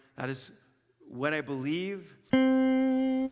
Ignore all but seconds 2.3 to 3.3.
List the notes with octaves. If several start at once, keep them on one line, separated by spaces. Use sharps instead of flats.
C4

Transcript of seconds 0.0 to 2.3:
that is what I believe,